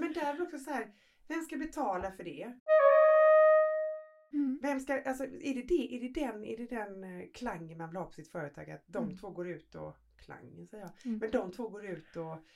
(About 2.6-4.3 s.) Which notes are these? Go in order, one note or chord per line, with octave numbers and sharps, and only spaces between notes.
D#5
C#5
D#5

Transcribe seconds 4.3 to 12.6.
Mm. Vem ska, alltså är det, det, är det den, är det den eh, klangen man vill ha på sitt företag? Att de Mm. två går ut och, klangen säger jag, Mm. men de två går ut och